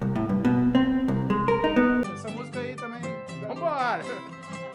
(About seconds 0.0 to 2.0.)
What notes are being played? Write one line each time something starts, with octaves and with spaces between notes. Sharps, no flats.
C2
A2
G2
B2
C4
C2
G#3
A#4
D#4
B3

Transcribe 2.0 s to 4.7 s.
Essa música aí também. Vambora!